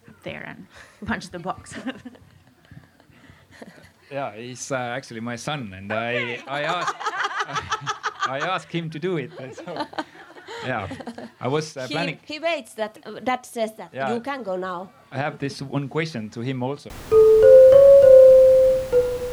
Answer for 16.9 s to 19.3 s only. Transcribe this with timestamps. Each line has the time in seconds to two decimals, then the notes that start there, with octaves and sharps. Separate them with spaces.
17.12 A4
17.43 C5
17.72 C#5
18.02 C5
18.93 B4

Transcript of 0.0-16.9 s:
up there and punch the box. Yeah, he's uh, actually my son, and I I asked I asked him to do it. and So, yeah, I was uh, He, planning. he waits that that says that Yeah. you can go now. I have this one question to him also,